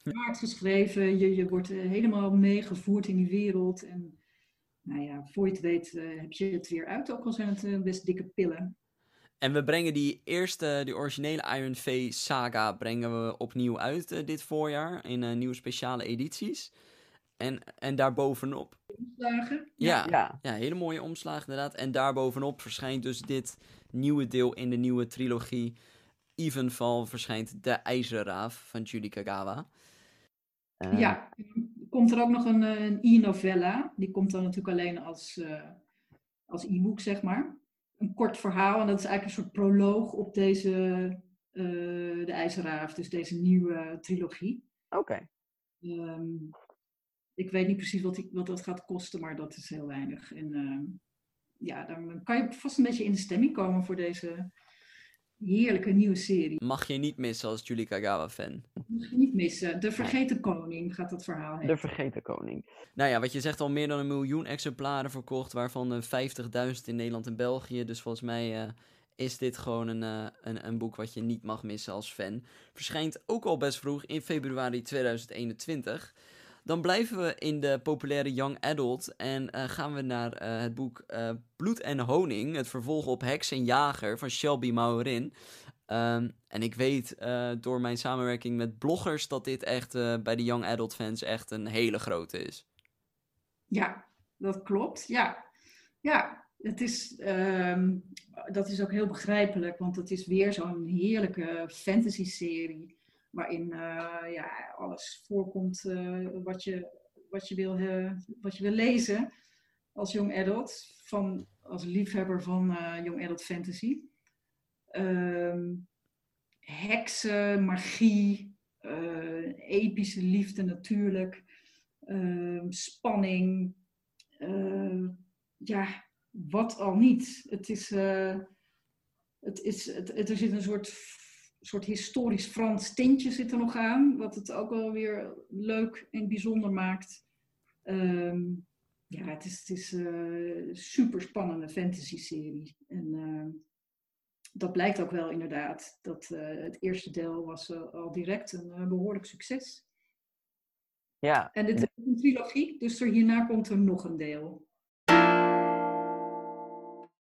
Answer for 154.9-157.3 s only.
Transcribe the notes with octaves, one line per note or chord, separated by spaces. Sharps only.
F3 A#3 D4 E4 F4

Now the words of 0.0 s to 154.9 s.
Hard geschreven, je, je wordt uh, helemaal meegevoerd in die wereld. En nou ja, voor je het weet heb je het weer uit, ook al zijn het best dikke pillen. En we brengen die eerste, die originele Iron Fey saga, brengen we opnieuw uit dit voorjaar in nieuwe speciale edities. En, en daarbovenop. Omslagen? Ja, ja. ja, hele mooie omslagen inderdaad. En daarbovenop verschijnt dus dit nieuwe deel in de nieuwe trilogie. Evenval verschijnt De IJzerraaf van Judy Kagawa. Uh... Ja, komt er ook nog een, een e-novella. Die komt dan natuurlijk alleen als, uh, als e-book, zeg maar. Een kort verhaal. En dat is eigenlijk een soort proloog op deze uh, De IJzerraaf. Dus deze nieuwe trilogie. Oké. Okay. Um, ik weet niet precies wat, die, wat dat gaat kosten, maar dat is heel weinig. En uh, ja, dan kan je vast een beetje in de stemming komen voor deze heerlijke nieuwe serie. Mag je niet missen als Julie Kagawa-fan. Mag je niet missen. De Vergeten Koning gaat dat verhaal heten. De Vergeten Koning. Nou ja, wat je zegt al meer dan een miljoen exemplaren verkocht, waarvan uh, 50.000 in Nederland en België. Dus volgens mij... Uh, is dit gewoon een, uh, een, een boek wat je niet mag missen als fan. Verschijnt ook al best vroeg in februari 2021. Dan blijven we in de populaire young adult en uh, gaan we naar uh, het boek uh, Bloed en Honing, het vervolg op Heks en Jager van Shelby Maurin. Ehm, en ik weet door mijn samenwerking met bloggers dat dit echt bij de young adult fans echt een hele grote is. Ja, dat klopt. Ja, ja het is, um, dat is ook heel begrijpelijk, want het is weer zo'n heerlijke fantasy-serie waarin uh, ja, alles voorkomt wat, je, wat, je wil, wat je wil lezen als young adult, van, als liefhebber van young adult fantasy. Um, heksen, magie, epische liefde natuurlijk, uh, spanning, ja, wat al niet. Het is, eh, het is, het, er zit een soort, soort historisch Frans tintje zit er nog aan, wat het ook wel weer leuk en bijzonder maakt. Um, ja, het is, het is een super spannende fantasy-serie. En dat blijkt ook wel inderdaad. Dat uh, het eerste deel was uh, al direct een uh, behoorlijk succes. Ja. En dit is een trilogie, dus er hierna komt er nog een deel.